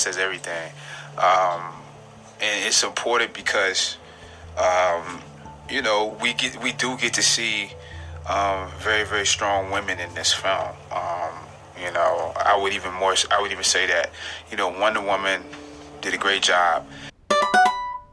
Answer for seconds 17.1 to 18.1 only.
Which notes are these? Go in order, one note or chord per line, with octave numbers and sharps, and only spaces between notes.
D5
B5
F#5
B5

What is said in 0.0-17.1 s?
says everything, um, and it's important because, um, you know, we get we do get to see um, very very strong women in this film. Um, you know, I would even more I would even say that you know Wonder Woman did a great job